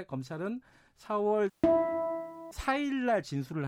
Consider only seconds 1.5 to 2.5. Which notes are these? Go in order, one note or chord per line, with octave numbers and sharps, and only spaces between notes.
E4